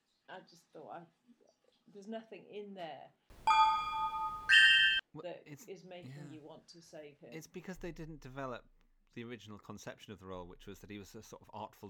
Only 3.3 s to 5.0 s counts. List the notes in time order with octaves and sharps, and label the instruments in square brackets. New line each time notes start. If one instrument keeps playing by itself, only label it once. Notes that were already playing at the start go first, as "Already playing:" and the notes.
[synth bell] A5 D#6
G6 A6 A#6 E7 F7 G7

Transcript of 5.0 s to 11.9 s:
that it's- is making yeah. you want to save him. It's because they didn't develop the original conception of the role, which was that he was a sort of artful